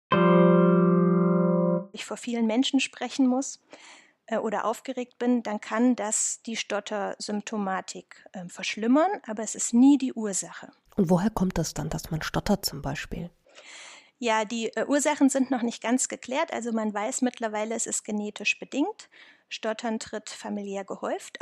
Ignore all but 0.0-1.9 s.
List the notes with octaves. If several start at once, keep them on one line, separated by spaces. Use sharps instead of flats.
F3 G3 C5